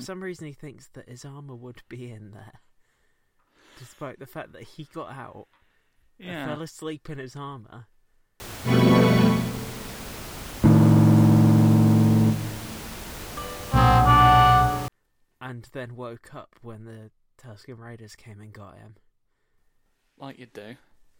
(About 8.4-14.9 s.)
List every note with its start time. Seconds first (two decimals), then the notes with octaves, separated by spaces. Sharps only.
8.63 F2 B2 G3 A3 B4 C#6
10.64 A2 D#3
13.37 D5
13.74 B1 A#2 D3 F#3 C4 G#4
14.07 D4 F#5